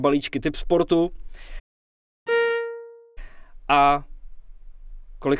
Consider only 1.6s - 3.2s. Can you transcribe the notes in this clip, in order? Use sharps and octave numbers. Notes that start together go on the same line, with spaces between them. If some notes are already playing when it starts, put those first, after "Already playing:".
A#4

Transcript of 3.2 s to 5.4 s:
A kolik